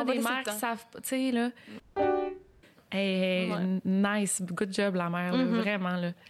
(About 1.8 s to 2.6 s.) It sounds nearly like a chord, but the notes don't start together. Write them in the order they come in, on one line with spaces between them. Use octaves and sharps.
G4 D4 F#4